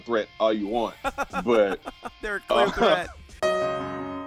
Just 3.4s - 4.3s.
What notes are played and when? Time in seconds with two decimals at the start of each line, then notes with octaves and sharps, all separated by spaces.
3.42 F#3 D#5
3.61 C#2
3.80 F#2
3.99 F#2